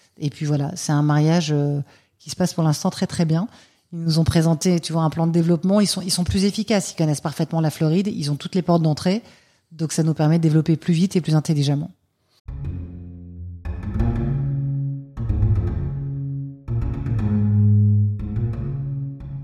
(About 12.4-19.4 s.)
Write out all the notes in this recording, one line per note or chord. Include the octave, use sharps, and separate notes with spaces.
C#3
F2
F2
G#2
G#2
A#2
C#3
A#2
G#2
A#2
F2
C#3
A#2
C#3
C#3
A#2
G#2
G#2
A#2
C#3
C#3